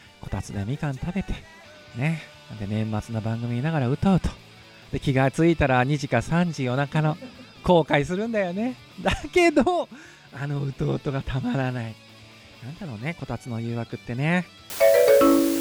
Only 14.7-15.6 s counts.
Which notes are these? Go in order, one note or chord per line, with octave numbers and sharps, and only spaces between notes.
C#5 E5
B4 D5
A4 C#5
C#4 E4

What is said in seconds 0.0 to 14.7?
こたつでみかん食べてね。で年末の番組見ながらうとうと。で気がついたら2時か3時夜中の 後悔するんだよね。だけどあのうとうとがたまらない。なんだろうねこたつの誘惑ってね。